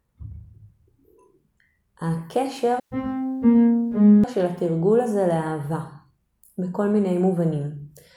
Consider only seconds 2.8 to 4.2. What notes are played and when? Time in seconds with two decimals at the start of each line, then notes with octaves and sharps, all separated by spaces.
2.92 C4
3.42 A#3
3.92 G#3